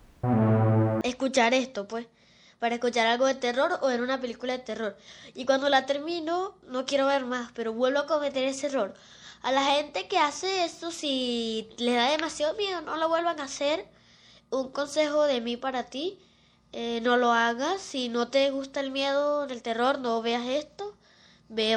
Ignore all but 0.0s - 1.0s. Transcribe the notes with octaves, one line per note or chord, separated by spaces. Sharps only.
B2
A2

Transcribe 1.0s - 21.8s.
escuchar esto, pues, para escuchar algo de terror o ver una película de terror. Y cuando la termino, no quiero ver más, pero vuelvo a cometer ese error. A la gente que hace esto, si les da demasiado miedo, no lo vuelvan a hacer un consejo de mí para ti, eh, no lo hagas. Si no te gusta el miedo, el terror, no veas esto. Ve